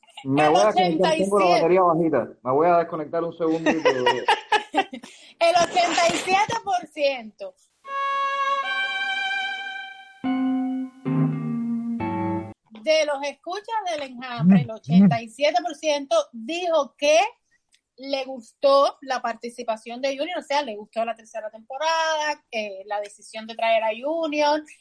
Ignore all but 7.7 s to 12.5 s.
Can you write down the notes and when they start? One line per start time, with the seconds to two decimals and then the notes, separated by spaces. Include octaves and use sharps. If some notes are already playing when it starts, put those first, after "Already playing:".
7.88 C#5
8.67 G5
10.24 C4 F#5
11.05 D3 D#3 A#3 C4 G4
11.32 A#3
12.00 G#2 F#3 E4 C#5 G5 A5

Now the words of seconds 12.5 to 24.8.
de los escuchas del enjambre, el 87% dijo que le gustó la participación de Junior, o sea, le gustó la tercera temporada, eh, la decisión de traer a Junior